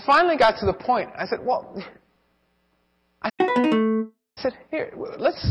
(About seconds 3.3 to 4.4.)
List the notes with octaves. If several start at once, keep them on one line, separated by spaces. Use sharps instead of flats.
F#4
B4
B3
D#4
A3